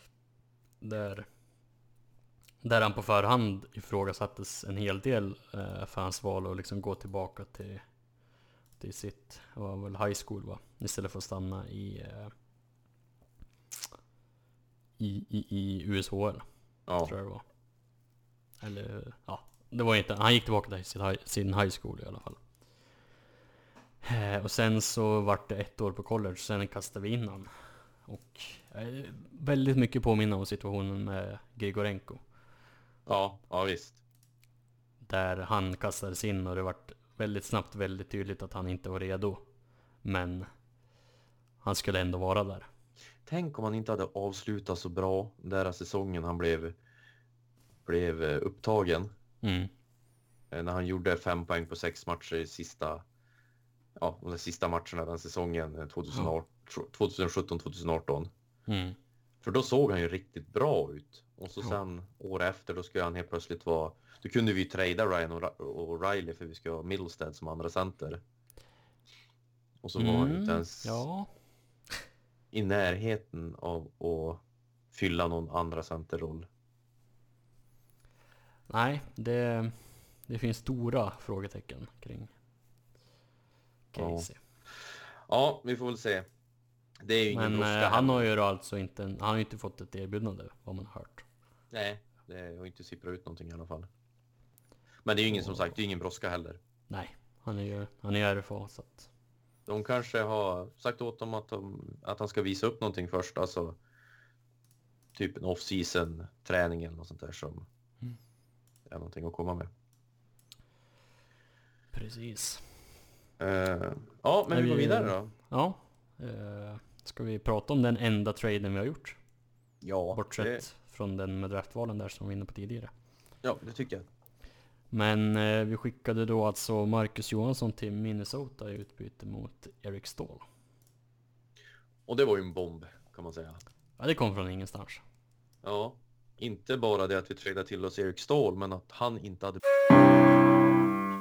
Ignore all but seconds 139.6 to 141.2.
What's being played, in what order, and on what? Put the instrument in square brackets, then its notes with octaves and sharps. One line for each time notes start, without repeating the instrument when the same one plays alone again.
[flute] C#5
[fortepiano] G2 [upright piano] C3 [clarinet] E4